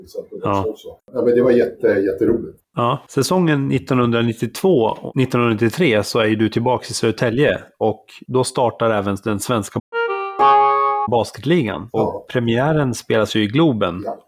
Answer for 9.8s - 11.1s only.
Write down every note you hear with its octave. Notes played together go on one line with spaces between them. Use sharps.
A#4
G4
G#4 C#5 C#6 D#6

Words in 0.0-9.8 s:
exempel. Ja. Ja, men det var jätte, jätteroligt. Ja. Säsongen 1992-1993 så är ju du tillbaka i Södertälje och då startar även den svenska